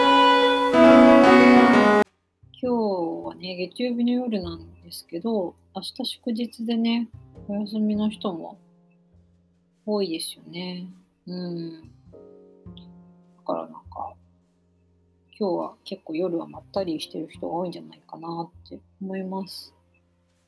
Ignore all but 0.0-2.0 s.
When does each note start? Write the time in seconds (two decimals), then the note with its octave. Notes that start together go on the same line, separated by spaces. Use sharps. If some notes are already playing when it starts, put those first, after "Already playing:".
Already playing: C#4 B4
0.73 B3 E4
0.84 C#4
0.90 B3
1.07 C#4
1.23 B3 F#4
1.40 B3
1.56 A#3
1.73 G#3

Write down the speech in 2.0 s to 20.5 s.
今日はね、月曜日の夜なんですけど、明日祝日でね、お休みの人も多いですよね。うん。だからなんか、今日は結構夜はまったりしてる人が多いんじゃないかなって思います。